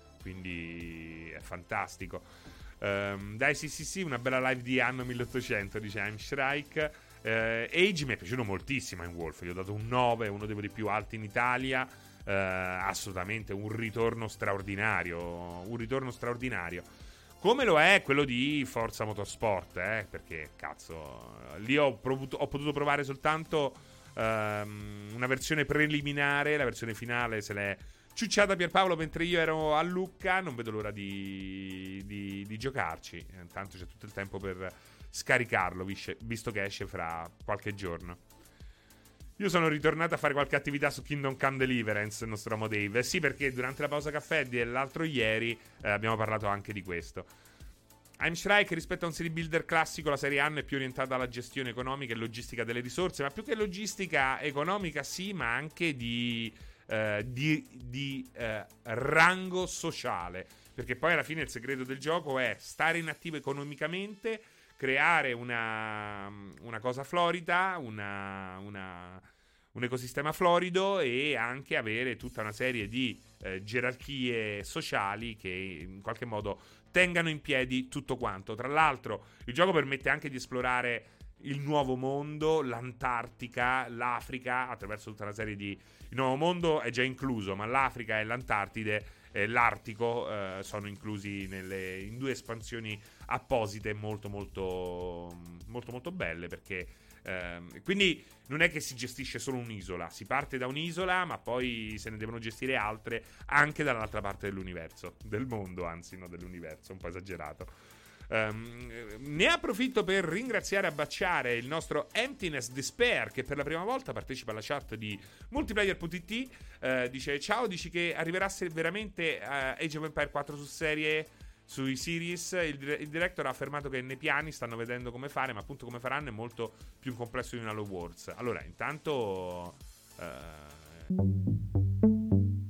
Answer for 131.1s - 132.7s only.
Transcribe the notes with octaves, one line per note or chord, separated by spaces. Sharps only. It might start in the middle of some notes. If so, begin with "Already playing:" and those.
Already playing: F#3
G2
A1
G2
A3
G2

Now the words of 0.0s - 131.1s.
Quindi è fantastico. Um, dai, sì, sì, sì, una bella live di anno 1800, dice Heimstrike. Uh, Age mi è piaciuto moltissimo in Wolf, gli ho dato un 9, uno dei più alti in Italia. Uh, assolutamente un ritorno straordinario. Un ritorno straordinario. Come lo è quello di Forza Motorsport, eh? Perché, cazzo, lì ho, provuto, ho potuto provare soltanto um, una versione preliminare, la versione finale se l'è ciucciata Pierpaolo mentre io ero a Lucca. Non vedo l'ora di, di, di giocarci. Intanto c'è tutto il tempo per scaricarlo, visto che esce fra qualche giorno. Io sono ritornato a fare qualche attività su Kingdom Come Deliverance, il nostro amo Dave. Sì, perché durante la pausa caffè dell'altro ieri eh, abbiamo parlato anche di questo. Heimstrike rispetto a un serie builder classico, la serie Anno è più orientata alla gestione economica e logistica delle risorse, ma più che logistica economica sì, ma anche di eh, di, di eh, rango sociale. Perché poi alla fine il segreto del gioco è stare inattivo economicamente, creare una, una cosa florida, una, una, un ecosistema florido e anche avere tutta una serie di eh, gerarchie sociali che in qualche modo tengano in piedi tutto quanto. Tra l'altro, il gioco permette anche di esplorare il nuovo mondo, l'Antartica, l'Africa, attraverso tutta una serie di... Il nuovo mondo è già incluso, ma l'Africa e l'Antartide e l'Artico eh, sono inclusi nelle, in due espansioni apposite molto molto molto molto belle perché eh, quindi non è che si gestisce solo un'isola, si parte da un'isola ma poi se ne devono gestire altre anche dall'altra parte dell'universo, del mondo anzi, no dell'universo, un po' esagerato. Um, ne approfitto per ringraziare a baciare il nostro Emptiness Despair che per la prima volta partecipa alla chat di multiplayer.it. Uh, dice: Ciao, dici che arriverà veramente uh, Age of Empire 4 su serie sui series. Il, il, director ha affermato che nei piani stanno vedendo come fare, ma appunto come faranno è molto più complesso di una Halo Wars. Allora, intanto. Uh,